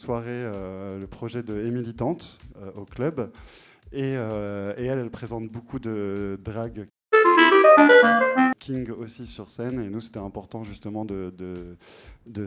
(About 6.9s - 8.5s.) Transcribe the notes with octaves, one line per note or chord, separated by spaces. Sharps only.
A4
F4
E4
G4
D#5
D4
B4
A#3
C5
C4